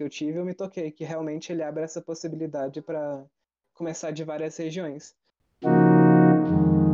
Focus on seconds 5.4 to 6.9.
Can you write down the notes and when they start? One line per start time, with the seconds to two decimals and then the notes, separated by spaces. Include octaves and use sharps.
5.64 C#3 F3 A#3 D#4 F#4
6.48 F2 D#3 G#3